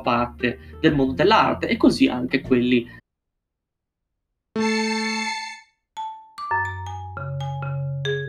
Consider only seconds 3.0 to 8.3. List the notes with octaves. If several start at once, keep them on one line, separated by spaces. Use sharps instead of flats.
A3 A5 C7 C#7
A5
D6
F#2
A#5
G#5
C#3
G#5
C#3
G#4